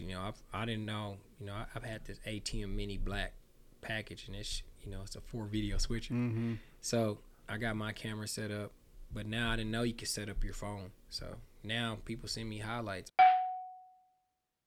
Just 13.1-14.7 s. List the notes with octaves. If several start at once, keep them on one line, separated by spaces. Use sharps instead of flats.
F#5